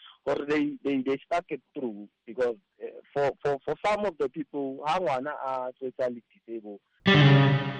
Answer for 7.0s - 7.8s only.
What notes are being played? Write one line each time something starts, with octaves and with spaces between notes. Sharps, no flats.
G3
D3
C#3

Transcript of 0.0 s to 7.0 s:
or they, they, they stuck it through because uh, for, for, for some of the people, how are socially disabled,